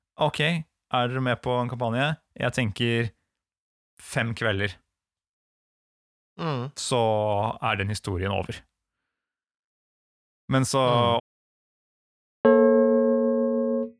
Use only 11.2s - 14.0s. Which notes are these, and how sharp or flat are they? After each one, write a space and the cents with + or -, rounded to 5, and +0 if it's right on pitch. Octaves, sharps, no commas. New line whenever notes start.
A#3 +15 A4 +0 C#5 -45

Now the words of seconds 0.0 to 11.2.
Ok, er dere med på en kampanje? Jeg tenker fem kvelder, Mm. så er den historien over. Men så Mm.